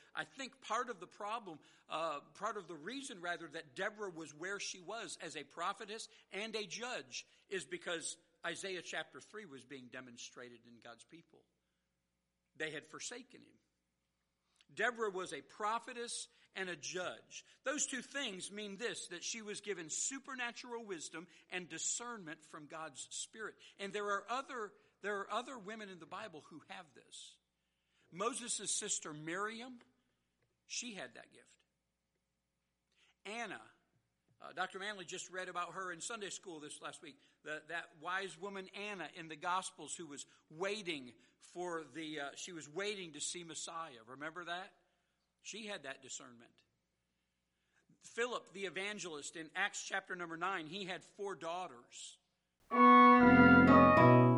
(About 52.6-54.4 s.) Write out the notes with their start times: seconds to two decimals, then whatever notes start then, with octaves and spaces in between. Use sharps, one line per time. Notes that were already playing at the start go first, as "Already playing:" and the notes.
52.73 B3 C#6
53.21 F1 F5
53.67 C#4 D#5
53.97 B2 E4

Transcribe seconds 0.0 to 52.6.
I think part of the problem, uh, part of the reason rather that Deborah was where she was as a prophetess and a judge is because Isaiah chapter 3 was being demonstrated in God's people. They had forsaken him. Deborah was a prophetess and a judge. Those two things mean this that she was given supernatural wisdom and discernment from God's Spirit. And there are other, there are other women in the Bible who have this. Moses' sister Miriam, she had that gift. Anna, uh, Dr. Manley just read about her in Sunday school this last week. The, that wise woman Anna in the Gospels who was waiting for the, uh, she was waiting to see Messiah. Remember that? She had that discernment. Philip the evangelist in Acts chapter number 9, he had four daughters